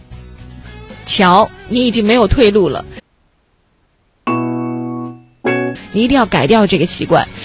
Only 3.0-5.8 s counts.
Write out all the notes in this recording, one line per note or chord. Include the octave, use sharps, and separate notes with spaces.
B2 E4 C#6 E7
B2 C#4 F#4 G#6 C#7 E7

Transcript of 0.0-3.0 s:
：“乔，你已经没有退路了，